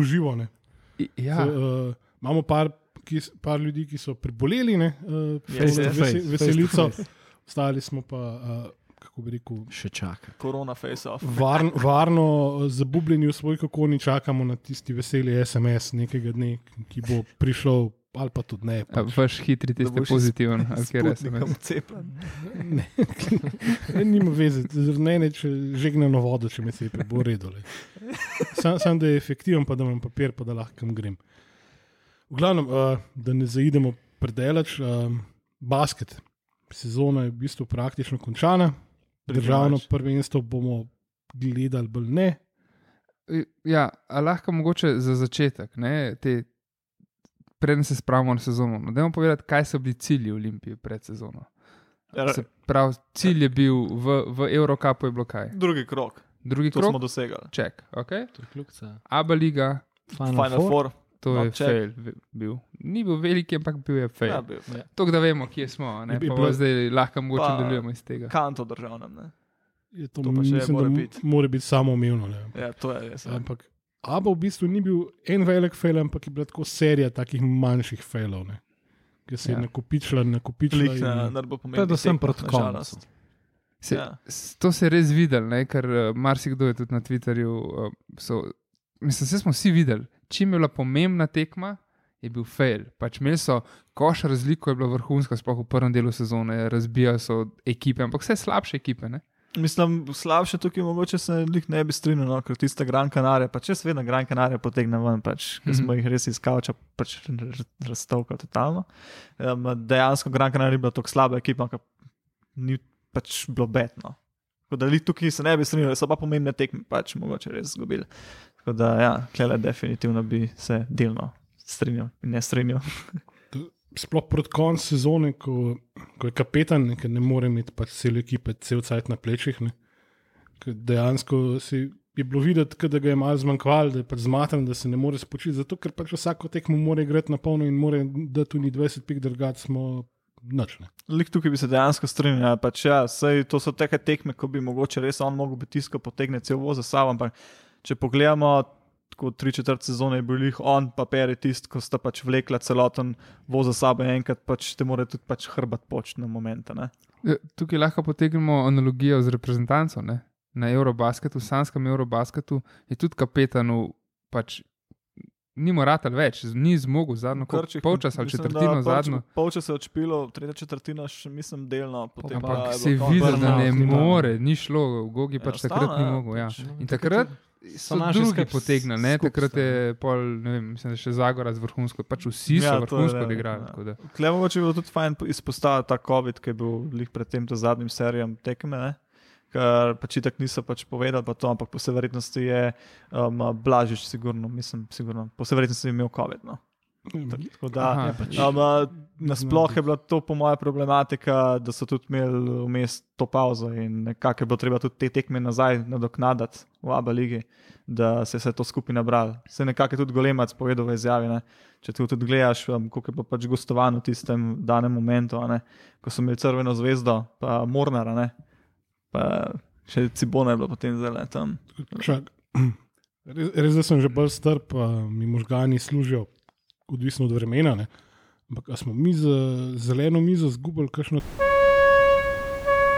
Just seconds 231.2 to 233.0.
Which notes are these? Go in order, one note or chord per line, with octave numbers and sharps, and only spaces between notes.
C#5
C#5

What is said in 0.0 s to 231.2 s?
živo. Ne. I- Ja, Se, uh, imamo par, ki, par ljudi, ki so preboleli, ne, uh, Yes, yes, vese, face, veselico, ostali smo pa, uh, kako bi rekel, Še čaka. korona face off. varn, varno zabubljeni v svoj kakoni, čakamo na tisti veseli SMS nekega dne, ki bo prišel, ali pa tudi ne. a, vaš hitri test je pozitiven, ali kjer je Sputnikom cepljen. ne, ne nima veze, zaradi mene, če žegnano vodo, če me cepi, bo redo. lej. Sam, sam da je efektiven, pa da imam papir, pa da lahko grem. V glavnem, uh, da ne zaidemo predelač, um, basket. Sezona je v bistvu praktično končana, državno prvenstvo bomo gledali, bolj ne. Ja, a lahko mogoče za začetek, ne, te, preden se spravimo na sezono. No, Dajmo povedati, kaj so bili cilji Olimpije pred sezono. Ja, Se pravi, cilj je bil v, v Eurocupu, je bilo kaj. Drugi krok, Drugi to smo krok, dosegali. ček, ok. To je kljukca. Aba liga, Final, Final Four. Four. to No, je check. fail bil. Ni bil veliki, ampak bil je fail. Ja, bil, ja. to, da vemo, kje smo, ne, bi bilo- zdaj lahko mogoče nadaljujemo iz tega. Kanto državnem. Ne? Je to, To pa še mislim, mora da biti. mora biti samoumevno. ne. Ja, to je res. ja. Ampak Aba v bistvu ni bil en velik fail, ampak je bila tako serija takih manjših failov, ne, ki se je Ja. nakupičila, nakupičila. Lik na in- pomembnih Predvsem proti na koncu. Se, Ja. To se je res videl, ne? ker uh, marsikdo je tudi na Twitterju. Uh, so, mislim, vse smo vsi videli, čim je bila pomembna tekma, je bil fail. Pač imeli so koš razliko, je bila vrhunska, sploh v prvem delu sezone, razbijajo so ekipe, ampak vse slabše ekipe. Ne? Mislim, slabše tukaj mogoče se njih ne bi strinjal, no, ker tiste Gran Canaria, pa če se vedno Gran Canaria potegne ven, pač, ker smo Mhm. jih res iz kavča pač razstavkali totalno. Um, dejansko Gran Canaria je bila tako slaba ekipa, ker ni pač bilo betno. Tako da lih tukaj se ne bi strinjal, so pa pomembne tekme, pač mogoče res izgubili. Tako da ja, klele definitivno bi se delno strinjal in ne strinjal. sploh proti koncu sezone, ko, ko je kapetan, ker ne more imeti pač cele ekipe, cel cajt na plečih. Ne. Dejansko si je bilo videti, da ga je malo zmanjkvalo, da je pač zmatran, da se ne more spočiti, zato ker pač vsako tekmo mora igrati na polno in mora da tudi 20 pik drgati, smo nočne. Lik tukaj bi se dejansko strinjal. Pač, ja, sej, to so take tekme, ko bi mogoče res on mogel biti tisto, potegne cel voz za sabo. Ampak če pogledamo, tako tri četrt sezone je bil jih on, pa peri tisti, ko sta pač vlekla celoten voz za sabo, enkrat pač te more tudi pač hrbat poč na momente. Ne? Ja, Tukaj lahko potegnemo analogijo z reprezentanco. Ne? Na Eurobasketu, v Sanskem Eurobasketu je tudi kapetanu pač. Ni morat ali več, ni zmogel zadnjo Krčih, polčas ali četrtino da zadnjo. Polč, polčas je odšpilo, tretja četrtina še mislim delno. potem pa Ampak se je videl, da ne ni more, ni šlo, Gogi Ja, pač enostavno, takrat ni ja, mogel. Ja. pač, In takrat so naši drugi potegnili, ne? takrat je pol, ne vem, mislim, da še Zagora z vrhunsko, pač vsi so Ja, je vrhunsko odigrali. ja. tako da. Klej mogoče bi bilo tudi fajn izpostaviti ta COVID, ki je bil lih pred tem zadnjim serijam tekme. Ne? Ker pač tako niso pač povedali, pa to, ampak po vsej verjetnosti je um, Blažič, sigurno, mislim, sigurno, po vsej verjetnosti je imel COVID. No. Tako da, Aha. Pač. um, nasploh je bila to, po mojem, problematika, da so tudi imeli vmes to pauzo in nekako je bilo treba tudi te tekme nazaj nadoknaditi v Abu Leiji, da se je to skupaj nabralo. Se nekako je tudi Golemac povedal v izjavi. Ne? Če ti tudi gledaš, um, koliko je bilo pač gostovano v tistem danem momentu, ne, ko so imeli crveno zvezdo, pa Mornara, ne, pa še Cibona je bilo potem zelo tam. Čak, res, res, sem že bolj star, pa mi možgani služijo, odvisno od vremena. Ne. Ampak smo mi z zeleno mizo zgubili kakšno